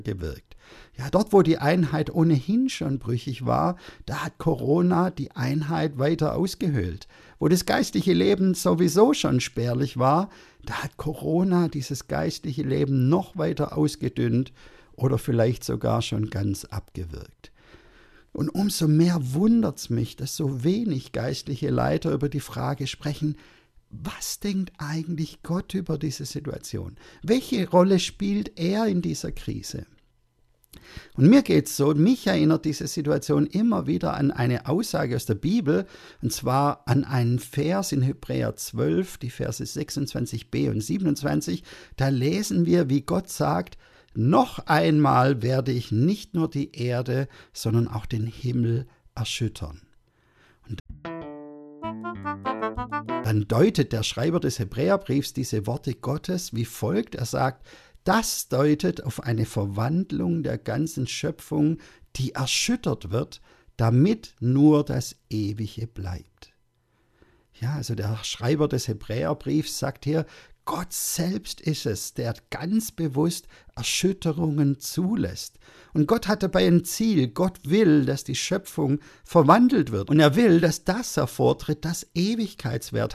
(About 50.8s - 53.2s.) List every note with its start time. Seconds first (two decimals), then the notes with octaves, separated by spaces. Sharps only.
50.90 D3
51.05 E3
51.21 D3
51.83 A2 E4
52.04 F4
52.15 G2
52.25 D4
52.45 A2 C4
52.62 A3
52.77 A2 B3
52.92 D4
53.08 B2 E4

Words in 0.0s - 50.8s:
gewirkt. Ja, dort, wo die Einheit ohnehin schon brüchig war, da hat Corona die Einheit weiter ausgehöhlt. Wo das geistliche Leben sowieso schon spärlich war, da hat Corona dieses geistliche Leben noch weiter ausgedünnt oder vielleicht sogar schon ganz abgewirkt. Und umso mehr wundert's mich, dass so wenig geistliche Leiter über die Frage sprechen, was denkt eigentlich Gott über diese Situation? Welche Rolle spielt er in dieser Krise? Und mir geht's so, mich erinnert diese Situation immer wieder an eine Aussage aus der Bibel, und zwar an einen Vers in Hebräer 12, die Verse 26b und 27. Da lesen wir, wie Gott sagt, noch einmal werde ich nicht nur die Erde, sondern auch den Himmel erschüttern. Und